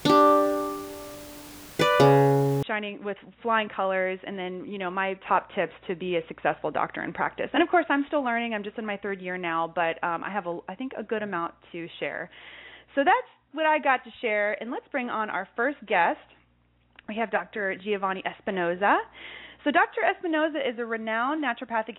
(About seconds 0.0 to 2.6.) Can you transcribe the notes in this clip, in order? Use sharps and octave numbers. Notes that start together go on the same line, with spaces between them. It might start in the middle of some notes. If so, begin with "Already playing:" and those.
D4 G4
B4 D5
C#3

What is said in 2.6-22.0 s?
shining with flying colors, and then, you know, my top tips to be a successful doctor in practice. And of course, I'm still learning. I'm just in my third year now, but um, I have a, I think, a good amount to share. So that's what I got to share. And let's bring on our first guest. We have Dr. Geovanni Espinosa. So, Dr. Espinosa is a renowned naturopathic